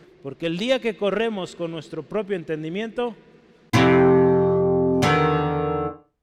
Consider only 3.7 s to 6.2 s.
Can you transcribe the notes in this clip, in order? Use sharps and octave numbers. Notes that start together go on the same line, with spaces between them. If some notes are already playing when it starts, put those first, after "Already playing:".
F2 C3 E4
E2 D3 D#3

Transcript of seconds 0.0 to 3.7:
Porque el día que corremos con nuestro propio entendimiento,